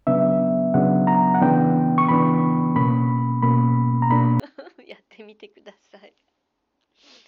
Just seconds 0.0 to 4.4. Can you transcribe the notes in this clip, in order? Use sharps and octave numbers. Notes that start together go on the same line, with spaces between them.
C#3 F#3 B3 D4 E5
C#3 F#3 B3 D4 F#5
A#5
F#5
C#3 E3 B3 D4 G5
C#6
C#3 E3 B3 D4 B5
B2 A#3 C#4 B5
B2 A#3 C#4 B5
A#5
B2 A#3 D4 B5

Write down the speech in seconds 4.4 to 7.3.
やってみてください。